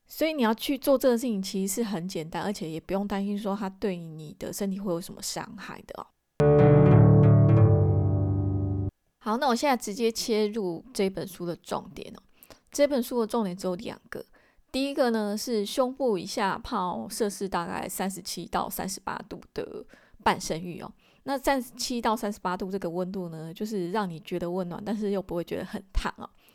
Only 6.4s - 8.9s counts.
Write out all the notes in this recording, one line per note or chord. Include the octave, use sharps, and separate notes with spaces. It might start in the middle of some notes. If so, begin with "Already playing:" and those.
Already playing: D2 D3
B1 B2
B2
A2
A2
A2
G2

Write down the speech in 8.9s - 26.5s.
好，那我现在直接切入这本书的重点哦。这本书的重点只有两个，第一个呢是胸部以下泡摄氏大概三十七到三十八度的半身浴哦。那三十七到三十八度这个温度呢，就是让你觉得温暖，但是又不会觉得很烫哦。